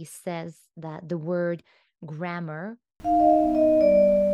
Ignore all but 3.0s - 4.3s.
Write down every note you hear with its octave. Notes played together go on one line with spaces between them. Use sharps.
D#4 F5
D#5
E5
B3
D#5
G3 D5